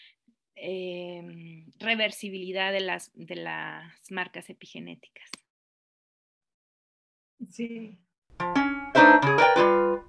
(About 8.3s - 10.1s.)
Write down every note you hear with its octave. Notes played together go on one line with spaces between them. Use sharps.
F3
C#4
A3 D4 D#4 B4 C5 E5
C#3 G#4
A#4 B4 D5 G5
G3 G#3 F4 B4